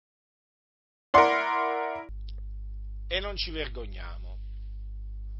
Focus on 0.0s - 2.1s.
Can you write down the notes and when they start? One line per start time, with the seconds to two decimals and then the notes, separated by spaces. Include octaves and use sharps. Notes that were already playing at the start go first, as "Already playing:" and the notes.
1.14 E4 A#4 D5 F#5 C6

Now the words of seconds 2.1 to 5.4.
e non ci vergogniamo.